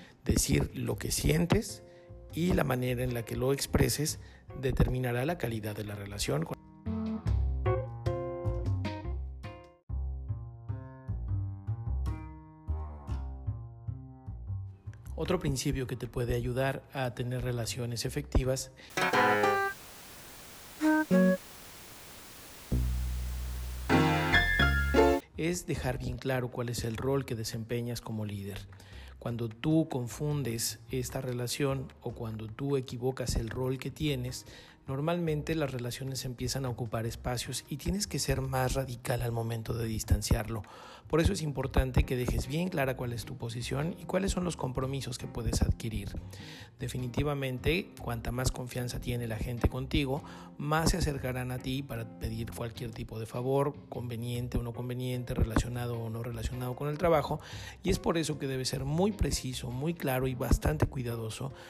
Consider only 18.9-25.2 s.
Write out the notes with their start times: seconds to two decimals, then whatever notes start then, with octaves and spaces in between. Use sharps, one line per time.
18.97 F2 F#3
19.13 G#2 B2 B3
19.43 G4
20.81 D#4
21.11 F#3 A#3 C#5
22.72 B1
23.89 F2 D#3
24.33 F1 G#6 A6 C7
24.59 C#2 F6 G#6
24.94 C#4 F4 A4